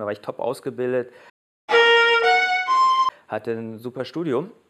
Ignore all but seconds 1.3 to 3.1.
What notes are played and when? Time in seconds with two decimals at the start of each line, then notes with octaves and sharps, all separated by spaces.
1.70 A#4
2.24 F#5
2.68 C6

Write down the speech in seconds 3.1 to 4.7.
hatte ein super Studium,